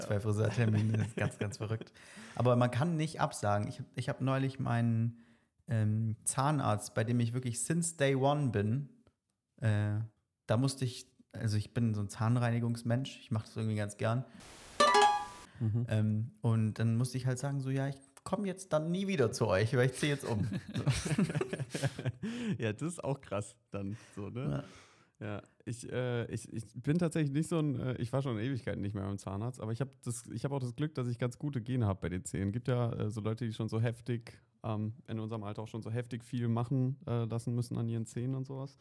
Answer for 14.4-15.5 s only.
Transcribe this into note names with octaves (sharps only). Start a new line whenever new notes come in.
D5
B5
G#4
G#5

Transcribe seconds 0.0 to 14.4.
zwei Friseurterminen. Das ist ganz, ganz verrückt. Aber man kann nicht absagen. Ich, ich habe neulich meinen ähm, Zahnarzt, bei dem ich wirklich since day one bin, äh, da musste ich, also ich bin so ein Zahnreinigungsmensch, ich mache das irgendwie ganz gern.